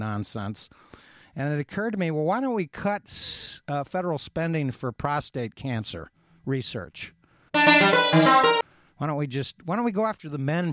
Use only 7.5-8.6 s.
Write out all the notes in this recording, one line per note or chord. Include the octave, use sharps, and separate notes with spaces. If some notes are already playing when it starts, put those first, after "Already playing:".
D4
D4
G3
B4
D#3
C4
A#4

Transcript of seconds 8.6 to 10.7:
Why don't we just why don't we go after the men